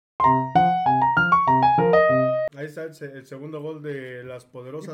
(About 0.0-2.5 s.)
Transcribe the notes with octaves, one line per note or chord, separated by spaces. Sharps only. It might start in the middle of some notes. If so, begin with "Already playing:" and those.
C6
C3 A#5
F3 F#5
C3 G#5
A#5
F3 F6
C#6
C3 A#5
G#5
F3 A#4
D#5
C3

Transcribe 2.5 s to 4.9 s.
Ahí está el, se- el segundo gol de las ¿Y poderosas.